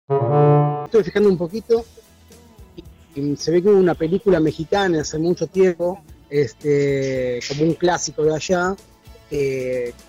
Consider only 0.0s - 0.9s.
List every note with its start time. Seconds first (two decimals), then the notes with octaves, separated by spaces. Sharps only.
0.10 C#3
0.19 A#2
0.28 D3